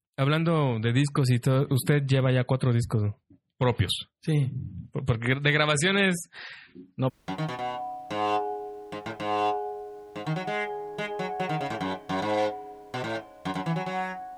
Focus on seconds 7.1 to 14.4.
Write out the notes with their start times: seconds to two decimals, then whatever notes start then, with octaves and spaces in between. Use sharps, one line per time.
7.28 F#2
7.38 D#3
7.49 B2
7.59 B2
8.10 G#2
8.92 G#2
9.06 A2
9.20 G#2
10.16 G#2
10.26 D#3
10.36 F#3
10.47 G#3
10.98 G#3
11.19 F#3
11.40 F#3
11.49 D#3
11.61 C#3
11.70 A2
11.81 F#2
12.09 F#2
12.22 G#2
12.94 B2
13.04 A2
13.45 F#2
13.55 F#2
13.66 E3
13.76 F#3
13.86 F#3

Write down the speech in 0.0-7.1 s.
hablando de discos y todo, usted lleva ya cuatro discos ¿no? propios. Sí. Por- Porque de grabaciones, No